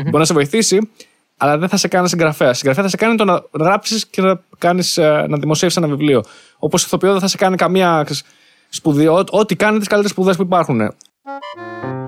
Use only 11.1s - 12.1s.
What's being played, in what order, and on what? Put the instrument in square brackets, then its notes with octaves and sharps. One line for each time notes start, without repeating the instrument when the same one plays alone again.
[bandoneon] C#4
D5 B5 C6
A2 F4
[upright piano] C3